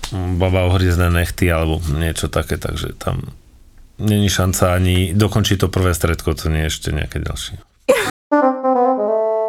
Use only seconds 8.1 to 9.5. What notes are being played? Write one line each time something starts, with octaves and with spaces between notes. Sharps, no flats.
D4
C4
C4
B3
C4
G#3
A3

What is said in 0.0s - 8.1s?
baba ohryzne nechty alebo niečo také, takže tam není šanca ani dokončiť to prvé stredko, to nie je ešte nejaké ďalšie.